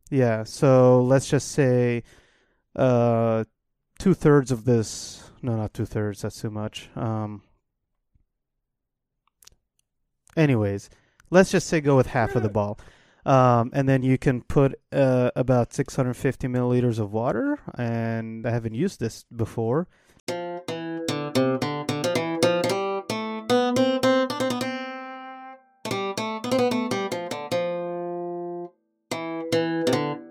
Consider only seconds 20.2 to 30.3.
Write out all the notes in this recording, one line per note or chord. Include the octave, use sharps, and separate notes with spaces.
F3
E3
D3
C3
D3
D3
F3
E3
F3
F3
G3
A3
B3
C4
C4
D4
C4
B3
C4
A3
G3
A3
B3
C4
B3
A3
G3
F3
D3
F3
E3
E3
C3
D3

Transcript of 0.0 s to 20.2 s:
Yeah. So let's just say, uh, two thirds of this. No, not two thirds. That's too much. Um. Anyways, let's just say go with half of the ball, um, and then you can put uh, about 650 milliliters of water. And I haven't used this before.